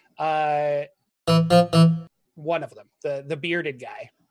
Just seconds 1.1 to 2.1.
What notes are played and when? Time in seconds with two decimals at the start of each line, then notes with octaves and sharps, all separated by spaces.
1.28 E3
1.51 F3
1.73 E3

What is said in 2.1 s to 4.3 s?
one of them, the the bearded guy.